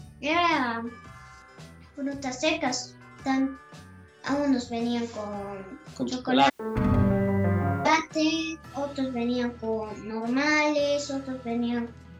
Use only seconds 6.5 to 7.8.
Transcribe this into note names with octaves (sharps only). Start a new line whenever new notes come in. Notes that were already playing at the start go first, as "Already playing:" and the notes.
A3
G2 B2
F#2
G2 G3
G3
G3
F3
C#3